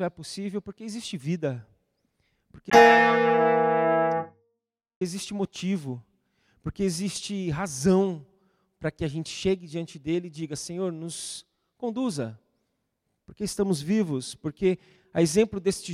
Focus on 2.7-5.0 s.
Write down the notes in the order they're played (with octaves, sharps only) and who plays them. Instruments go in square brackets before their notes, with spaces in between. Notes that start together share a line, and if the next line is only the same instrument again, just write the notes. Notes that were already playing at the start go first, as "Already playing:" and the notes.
[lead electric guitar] E3 G#5 [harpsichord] A#3